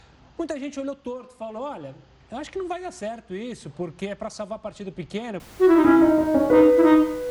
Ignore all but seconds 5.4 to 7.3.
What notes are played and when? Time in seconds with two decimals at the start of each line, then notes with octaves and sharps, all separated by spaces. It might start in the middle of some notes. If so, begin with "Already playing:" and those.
5.60 F#4
5.68 E4
5.77 D#4
5.85 C#4 E4
6.01 D#4
6.18 D#4
6.34 C#4
6.50 D#4 B4
6.77 E4
6.83 D#4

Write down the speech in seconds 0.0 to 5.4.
muita gente olhou torto falou: olha, eu acho que não vai dar certo isso, porque é para salvar partido pequeno, o